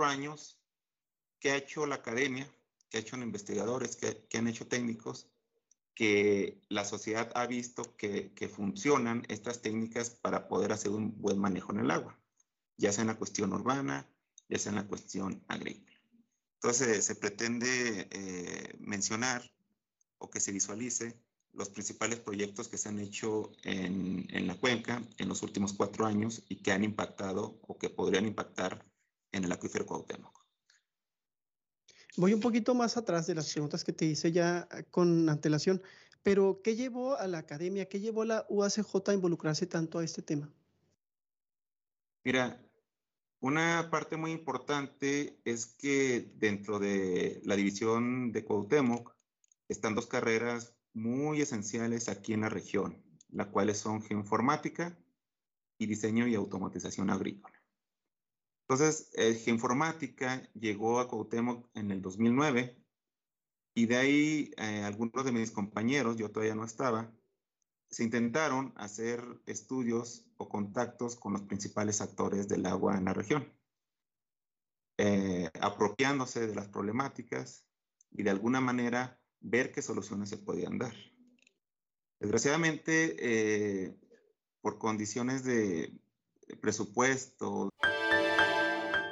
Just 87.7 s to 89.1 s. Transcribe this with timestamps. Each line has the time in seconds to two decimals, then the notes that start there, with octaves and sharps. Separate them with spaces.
87.83 E4 A4 D5 F5 A5 G6
88.11 A6
88.39 G6
88.94 G6